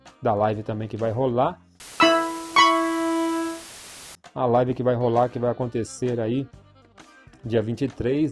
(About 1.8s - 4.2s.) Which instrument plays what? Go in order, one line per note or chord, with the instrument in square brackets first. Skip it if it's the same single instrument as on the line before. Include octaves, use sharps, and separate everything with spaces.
[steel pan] E4 B5 E6
[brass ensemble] E4 [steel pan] B5 C#6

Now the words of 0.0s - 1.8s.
Da live também que vai rolar.